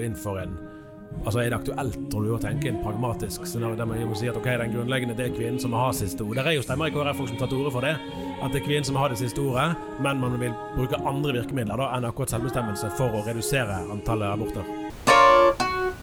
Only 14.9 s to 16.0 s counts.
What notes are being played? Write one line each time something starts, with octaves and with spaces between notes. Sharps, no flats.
D4 F4 A#4 C#5
F#4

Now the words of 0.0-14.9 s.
inn for en Altså Er det aktuelt tror du, å tenke en pragmatisk scenario der man må si at ok, den grunnleggende det er kvinnen som har ha siste ord? Det er jo stemmer i KrF som tar til orde for det, at det er kvinnen som har det siste ordet, men man vil bruke andre virkemidler da enn akkurat selvbestemmelse for å redusere antallet aborter.